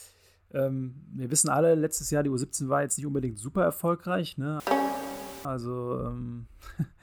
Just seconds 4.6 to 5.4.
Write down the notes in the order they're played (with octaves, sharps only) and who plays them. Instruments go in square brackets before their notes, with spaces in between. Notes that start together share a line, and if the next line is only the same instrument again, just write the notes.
[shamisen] G3 C#4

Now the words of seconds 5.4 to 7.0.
also ähm,